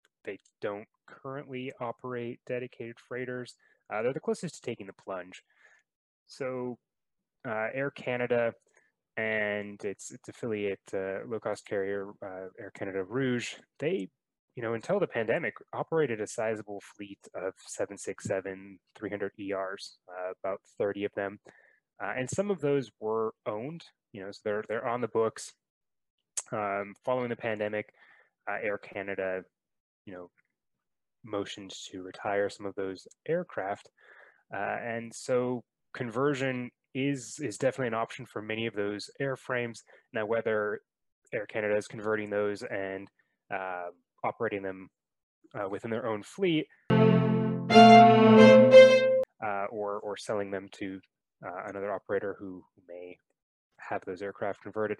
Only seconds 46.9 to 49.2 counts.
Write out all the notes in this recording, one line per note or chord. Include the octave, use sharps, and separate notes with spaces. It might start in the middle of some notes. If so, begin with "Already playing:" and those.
Already playing: C3 F3 A3
B2 A3 F5
C5
C5